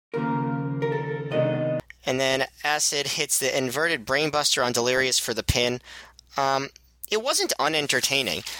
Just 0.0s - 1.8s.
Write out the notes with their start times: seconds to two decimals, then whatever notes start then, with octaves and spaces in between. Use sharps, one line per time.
0.14 D#2 C#3 F3 A#3 A#4
0.82 A#4
0.92 A4
1.31 C3 D#3 G#3 B3 D4 D#5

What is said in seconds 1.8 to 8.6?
and then Acid hits the inverted brainbuster on Delirious for the pin. Um, it wasn't unentertaining,